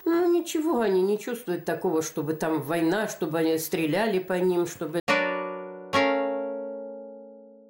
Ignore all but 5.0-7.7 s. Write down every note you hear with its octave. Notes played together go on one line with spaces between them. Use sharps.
F#3 D4 F#4 A#4 B4 D5
A3 C#4 A#4 F5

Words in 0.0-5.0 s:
Ну, ничего, они не чувствуют такого, чтобы там война, чтобы они стреляли по ним, чтобы